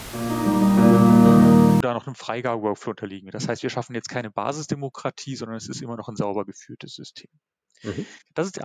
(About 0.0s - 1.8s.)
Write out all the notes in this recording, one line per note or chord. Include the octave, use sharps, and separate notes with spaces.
A#2
D#4
G3
D#4
A#2
A#2
D#2
D#3
D#3